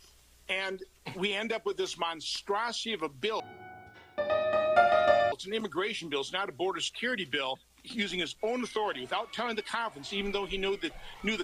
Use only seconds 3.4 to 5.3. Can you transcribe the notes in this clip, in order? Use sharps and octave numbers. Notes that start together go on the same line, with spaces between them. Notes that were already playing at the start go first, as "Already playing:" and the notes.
Already playing: F#5
D5
D#5
D#5
D5 F5
D#5
D5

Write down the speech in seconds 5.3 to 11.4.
It's an immigration bill. It's not a border security bill. Using his own authority without telling the conference, even though he knew that knew the